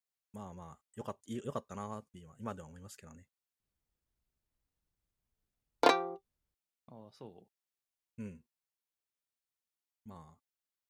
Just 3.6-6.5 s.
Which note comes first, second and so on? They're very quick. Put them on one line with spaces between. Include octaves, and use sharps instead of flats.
F3 F4 G4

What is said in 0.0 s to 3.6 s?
まあまあ、よかった、よかったなーって今、今では思いますけどね。